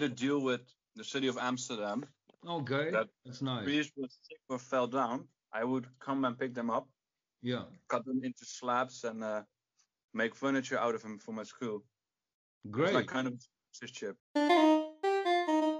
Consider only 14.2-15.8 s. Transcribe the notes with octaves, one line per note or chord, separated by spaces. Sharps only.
D4
F4
D#4
G4
F4
D#4
D#4